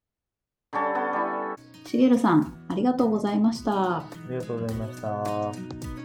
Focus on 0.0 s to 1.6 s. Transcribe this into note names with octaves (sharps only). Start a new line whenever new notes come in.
D3 G3 C#4 A4
B3 A4
G3 E4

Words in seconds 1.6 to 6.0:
う。しげるさん、ありがとうございました。ありがとうございました。